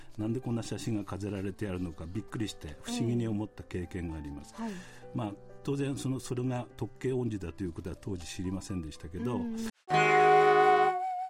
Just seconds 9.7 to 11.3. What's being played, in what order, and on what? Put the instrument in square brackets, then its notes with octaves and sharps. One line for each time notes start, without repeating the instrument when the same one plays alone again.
[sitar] D#2 G#3 [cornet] F#4 [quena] F#5